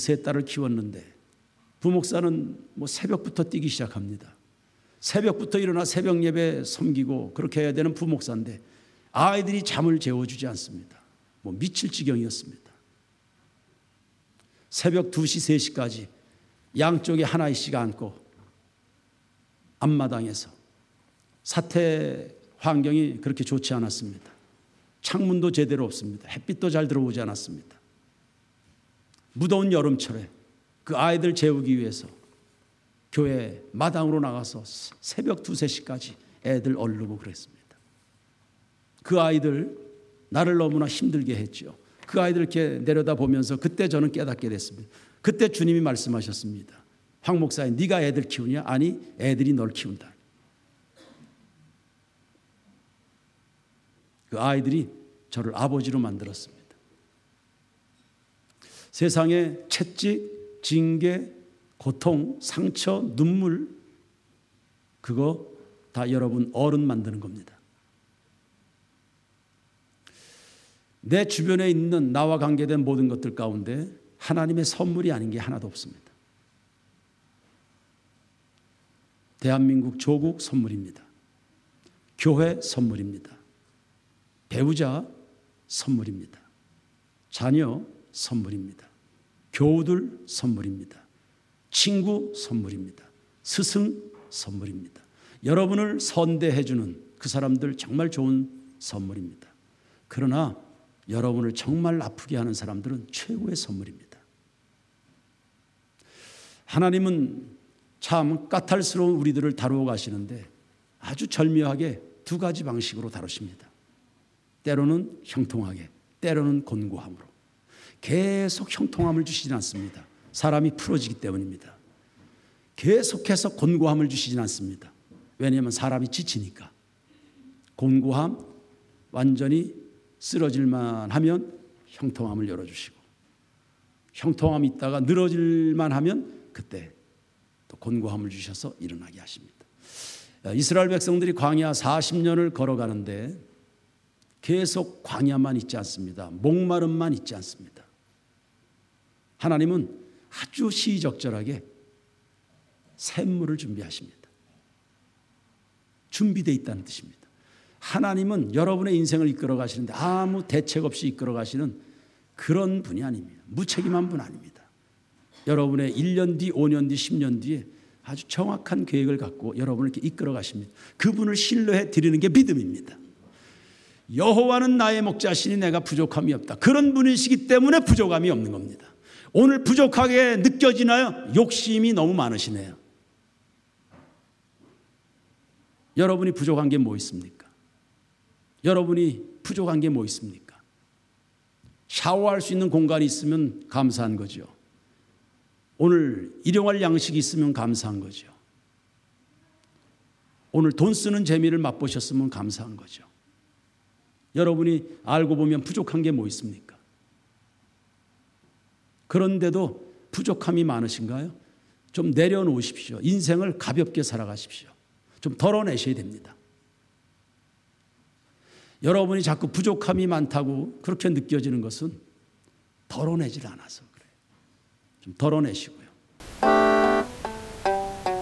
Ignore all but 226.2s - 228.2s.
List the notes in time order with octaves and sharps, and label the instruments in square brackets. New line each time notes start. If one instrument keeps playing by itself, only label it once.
[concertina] A3 D4 G4 [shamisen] C4
[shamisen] B3
A3
G3
F#3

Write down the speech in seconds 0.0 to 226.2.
세 딸을 키웠는데 부목사는 뭐 새벽부터 뛰기 시작합니다. 새벽부터 일어나 새벽 예배 섬기고 그렇게 해야 되는 부목사인데 아이들이 잠을 재워주지 않습니다. 뭐 미칠 지경이었습니다. 새벽 2시, 3시까지 양쪽에 하나씩 앉고 앞마당에서 사태 환경이 그렇게 좋지 않았습니다. 창문도 제대로 없습니다. 햇빛도 잘 들어오지 않았습니다. 무더운 여름철에 그 아이들 재우기 위해서 교회 마당으로 나가서 새벽 2, 3시까지 애들 얼르고 그랬습니다. 그 아이들 나를 너무나 힘들게 했죠. 그 아이들 이렇게 내려다 보면서 그때 저는 깨닫게 됐습니다. 그때 주님이 말씀하셨습니다. 황 목사님, 네가 애들 키우냐? 아니, 애들이 널 키운다. 그 아이들이 저를 아버지로 만들었습니다. 세상의 채찍, 징계, 고통, 상처, 눈물, 그거 다 여러분 어른 만드는 겁니다. 내 주변에 있는 나와 관계된 모든 것들 가운데 하나님의 선물이 아닌 게 하나도 없습니다. 대한민국 조국 선물입니다. 교회 선물입니다. 배우자 선물입니다. 자녀 선물입니다. 교우들 선물입니다. 친구 선물입니다. 스승 선물입니다. 여러분을 선대해주는 그 사람들 정말 좋은 선물입니다. 그러나 여러분을 정말 아프게 하는 사람들은 최고의 선물입니다. 하나님은 참 까탈스러운 우리들을 다루어 가시는데 아주 절묘하게 두 가지 방식으로 다루십니다. 때로는 형통하게, 때로는 곤고함으로. 계속 형통함을 주시진 않습니다. 사람이 풀어지기 때문입니다. 계속해서 곤고함을 주시진 않습니다. 왜냐하면 사람이 지치니까. 곤고함, 완전히 쓰러질만 하면 형통함을 열어주시고, 형통함이 있다가 늘어질만 하면 그때 또 곤고함을 주셔서 일어나게 하십니다. 이스라엘 백성들이 광야 40년을 걸어가는데 계속 광야만 있지 않습니다. 목마름만 있지 않습니다. 하나님은 아주 시적절하게 샘물을 준비하십니다. 준비되어 있다는 뜻입니다. 하나님은 여러분의 인생을 이끌어 가시는데 아무 대책 없이 이끌어 가시는 그런 분이 아닙니다. 무책임한 분 아닙니다. 여러분의 1년 뒤, 5년 뒤, 10년 뒤에 아주 정확한 계획을 갖고 여러분을 이렇게 이끌어 가십니다. 그분을 신뢰해 드리는 게 믿음입니다. 여호와는 나의 목자시니 내가 부족함이 없다. 그런 분이시기 때문에 부족함이 없는 겁니다. 오늘 부족하게 느껴지나요? 욕심이 너무 많으시네요. 여러분이 부족한 게뭐 있습니까? 여러분이 부족한 게뭐 있습니까? 샤워할 수 있는 공간이 있으면 감사한 거죠. 오늘 일용할 양식이 있으면 감사한 거죠. 오늘 돈 쓰는 재미를 맛보셨으면 감사한 거죠. 여러분이 알고 보면 부족한 게뭐 있습니까? 그런데도 부족함이 많으신가요? 좀 내려놓으십시오. 인생을 가볍게 살아가십시오. 좀 덜어내셔야 됩니다. 여러분이 자꾸 부족함이 많다고 그렇게 느껴지는 것은 덜어내질 않아서. 좀 덜어내시고요.